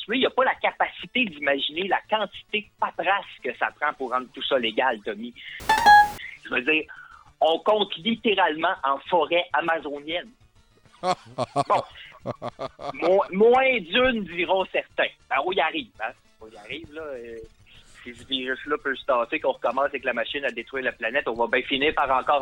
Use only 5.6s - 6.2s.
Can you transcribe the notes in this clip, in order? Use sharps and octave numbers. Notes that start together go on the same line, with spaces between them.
A5
A#5
G#5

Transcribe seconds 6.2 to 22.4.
Je veux dire, on compte littéralement en forêt amazonienne. Mo- moins d'une, diront certains. Ben, on y arrive, hein? On y arrive, là. euh, si ce virus-là peut se tasser, qu'on recommence avec la machine à détruire la planète, on va bien finir par encore